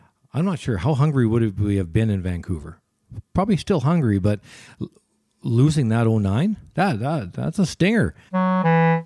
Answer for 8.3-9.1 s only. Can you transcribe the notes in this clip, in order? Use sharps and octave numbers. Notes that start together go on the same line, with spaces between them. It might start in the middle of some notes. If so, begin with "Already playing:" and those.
F#3
E3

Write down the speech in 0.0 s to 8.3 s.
I'm not sure how hungry would we have been in Vancouver. Probably still hungry, but losing that 09, that, that that's a stinger.